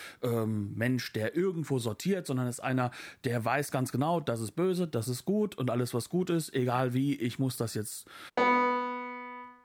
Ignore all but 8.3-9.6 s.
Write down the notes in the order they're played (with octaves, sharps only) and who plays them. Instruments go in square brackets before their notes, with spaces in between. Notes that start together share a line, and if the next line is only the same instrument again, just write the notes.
[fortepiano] B3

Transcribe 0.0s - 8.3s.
ähm, Mensch, der irgendwo sortiert, sondern es ist einer, der weiß ganz genau, das ist böse, das ist gut und alles, was gut ist, egal wie, ich muss das jetzt